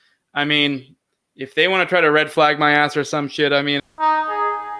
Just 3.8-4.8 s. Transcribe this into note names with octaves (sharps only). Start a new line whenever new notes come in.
D#4
G#4